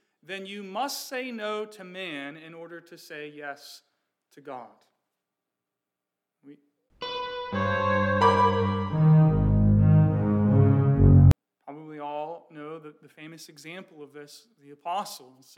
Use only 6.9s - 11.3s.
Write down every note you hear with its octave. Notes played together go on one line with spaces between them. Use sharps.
B4
G2 C5 C#5
A#4 B5 D6
D#3
G#1
D#3
G#2
C#3
F#1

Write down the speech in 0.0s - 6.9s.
then you must say no to man in order to say yes to God. We